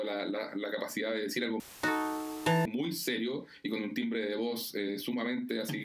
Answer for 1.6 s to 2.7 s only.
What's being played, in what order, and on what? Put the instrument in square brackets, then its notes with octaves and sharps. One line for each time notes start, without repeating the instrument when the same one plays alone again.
[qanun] D#4 [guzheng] F#4 A4
[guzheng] E3 [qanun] A5 A#5